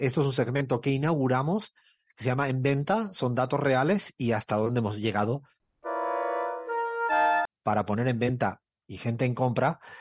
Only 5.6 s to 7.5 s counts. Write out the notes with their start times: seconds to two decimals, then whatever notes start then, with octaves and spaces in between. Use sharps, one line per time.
5.84 E4 F4 A#4 B4 C#5 D5
6.66 A#4
7.08 D#4 D#5 F5 G5 A5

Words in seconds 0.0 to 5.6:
Esto es un segmento que inauguramos, que se llama En Venta. Son datos reales y hasta dónde hemos llegado